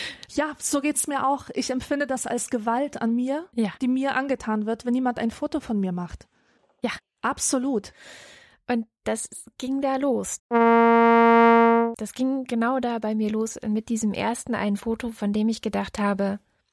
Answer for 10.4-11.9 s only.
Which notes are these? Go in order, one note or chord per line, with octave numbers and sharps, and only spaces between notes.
A#3